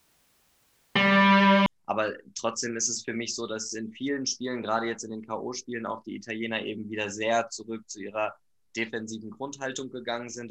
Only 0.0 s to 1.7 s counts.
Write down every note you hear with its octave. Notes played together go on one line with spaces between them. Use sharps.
G3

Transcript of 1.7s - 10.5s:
Aber trotzdem ist es für mich so, dass in vielen Spielen, gerade jetzt in den K.O.-Spielen, auch die Italiener eben wieder sehr zurück zu ihrer defensiven Grundhaltung gegangen sind.